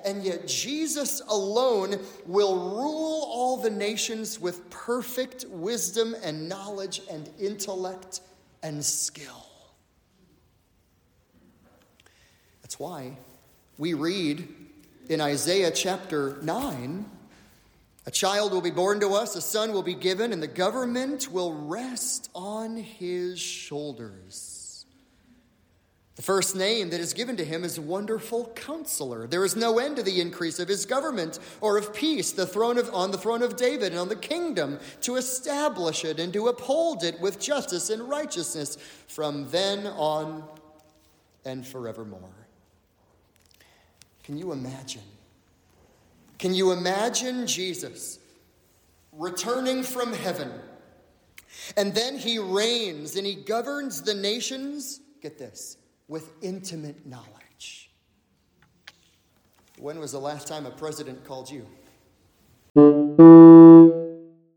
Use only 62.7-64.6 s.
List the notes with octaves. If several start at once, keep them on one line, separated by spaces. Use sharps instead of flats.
D3
E3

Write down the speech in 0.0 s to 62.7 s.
And yet, Jesus alone will rule all the nations with perfect wisdom and knowledge and intellect and skill. That's why we read in Isaiah chapter 9 a child will be born to us, a son will be given, and the government will rest on his shoulders. The first name that is given to him is Wonderful Counselor. There is no end to the increase of his government or of peace, the throne of, on the throne of David and on the kingdom, to establish it and to uphold it with justice and righteousness from then on and forevermore. Can you imagine? Can you imagine Jesus returning from heaven? And then he reigns and he governs the nations, get this, with intimate knowledge. When was the last time a president called you?